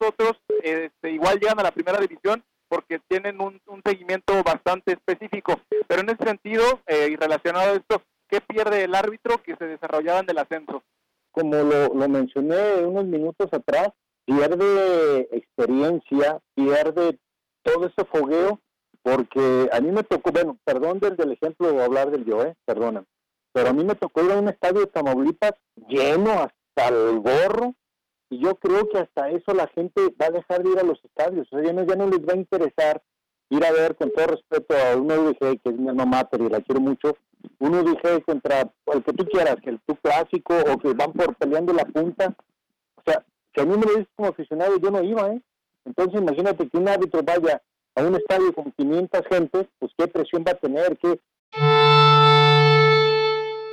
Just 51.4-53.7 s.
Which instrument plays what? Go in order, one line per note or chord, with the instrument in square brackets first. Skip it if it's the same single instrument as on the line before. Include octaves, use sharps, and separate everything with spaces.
[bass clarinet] D3 [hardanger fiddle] A4